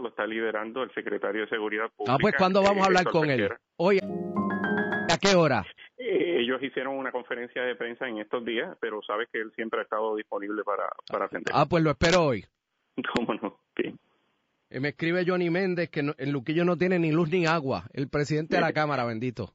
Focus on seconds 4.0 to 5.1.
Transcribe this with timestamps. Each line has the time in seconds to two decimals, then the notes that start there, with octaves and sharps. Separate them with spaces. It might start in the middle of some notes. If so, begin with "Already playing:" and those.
Already playing: G2 D#5
4.09 F3 G#3
4.36 G2 C6
4.50 G#6
4.64 F3 G#3 G6
4.77 G#6
4.92 G#6